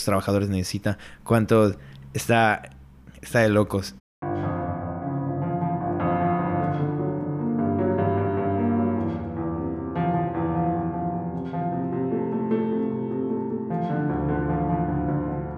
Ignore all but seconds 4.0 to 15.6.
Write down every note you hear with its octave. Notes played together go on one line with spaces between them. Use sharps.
G1
F2
F2
F2
C#3
G1
F3
F3
G1
F2
F3
G1
D3
D3
F#3
D3
A#3
G2
F#3
G2
G2
G2
A#3
F#3
E2
E2
E2
C3
C3
F3
F3
E2
F3
E2
F3
E2
C3
F3
C3
C3
A3
A3
A3
C3
C3
C3
A3
A3
F3
D3
D2
D3
F3
F3
D2
D2
D3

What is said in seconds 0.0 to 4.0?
trabajadores necesita, cuánto está está de locos.